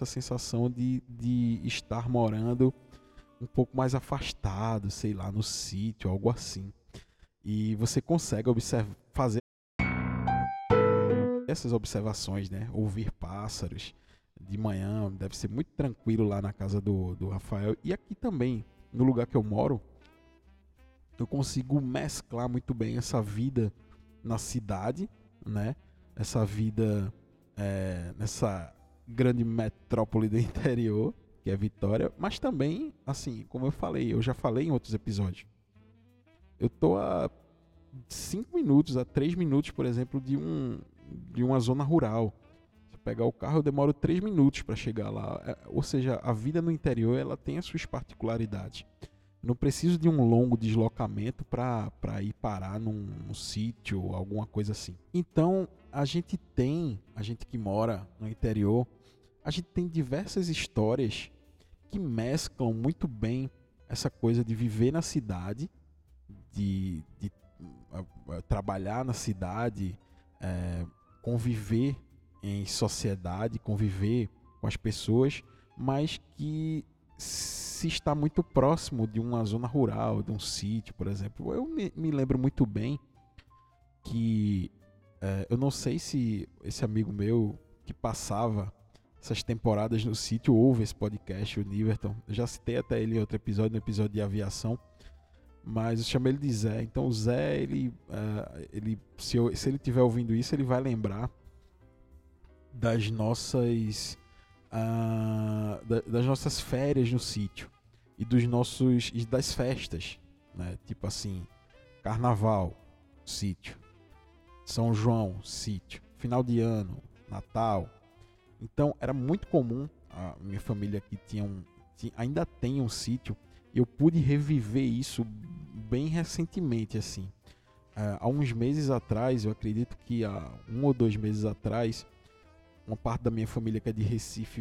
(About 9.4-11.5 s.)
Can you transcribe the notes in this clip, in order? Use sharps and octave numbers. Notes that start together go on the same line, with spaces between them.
B1 F2 C#7
G5
G#2 C3 E3 A4 B4
B3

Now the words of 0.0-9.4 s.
sensação de, de estar morando um pouco mais afastado, sei lá, no sítio, algo assim. E você consegue fazer